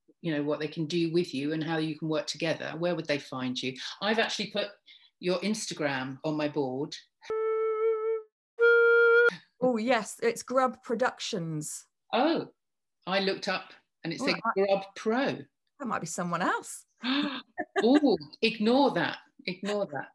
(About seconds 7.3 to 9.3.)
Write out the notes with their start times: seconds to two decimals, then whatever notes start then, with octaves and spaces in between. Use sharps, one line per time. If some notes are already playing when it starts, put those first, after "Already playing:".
Already playing: A4
8.59 A#4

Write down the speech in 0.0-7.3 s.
you know what they can do with you and how you can work together where would they find you? I've actually put your instagram on my board.